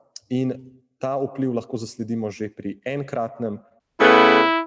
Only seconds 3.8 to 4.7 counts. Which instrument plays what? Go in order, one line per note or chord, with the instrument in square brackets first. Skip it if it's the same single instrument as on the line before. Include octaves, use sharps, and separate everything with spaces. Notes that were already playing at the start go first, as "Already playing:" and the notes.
[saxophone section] C#3 A3 B3 [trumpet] E4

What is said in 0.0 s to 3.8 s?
In ta vpliv lahko zasledimo že pri enkratnem